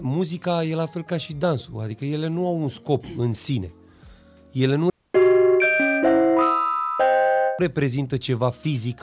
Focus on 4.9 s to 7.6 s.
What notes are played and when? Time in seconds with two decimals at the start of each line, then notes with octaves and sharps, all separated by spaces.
5.14 F#4 G4 D#5
5.60 D#5 G6 D7
5.80 C#4
6.03 E4 C5 E5 F#5
6.37 B5 D#6 E6
7.00 C5 D#5 G5 G6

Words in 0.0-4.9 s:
muzica e la fel ca și dansul, adică ele nu au un scop în sine. Ele nu